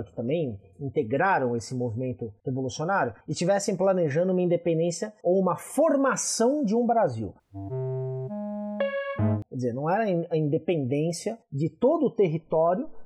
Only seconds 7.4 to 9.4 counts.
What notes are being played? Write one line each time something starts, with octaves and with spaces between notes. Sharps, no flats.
G2
C3
G#3
C#5
G#2 A3